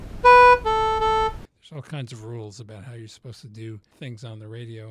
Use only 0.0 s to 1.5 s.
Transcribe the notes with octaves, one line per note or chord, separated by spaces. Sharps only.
B4
A4
A4